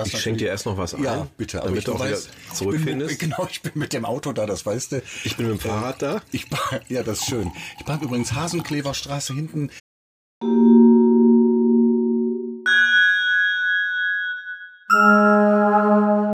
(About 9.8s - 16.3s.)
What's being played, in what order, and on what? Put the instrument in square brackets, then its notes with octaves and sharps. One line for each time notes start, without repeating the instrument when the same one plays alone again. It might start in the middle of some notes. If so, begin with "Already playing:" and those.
[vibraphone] A#3 E4 F#4 G4
[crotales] F#6 G#6
[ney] G#3 [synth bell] E6 F6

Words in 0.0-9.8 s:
Was Ich schenk natürlich- dir erst noch was ein, Ja, bitte. Aber damit ich, du auch wieder zurückfindest. Ich bin, genau, ich bin mit dem Auto da, das weißt du. Ich bin mit dem Fahrrad da. Ich ja, das ist schön. Ich park übrigens Hasenkleverstraße hinten.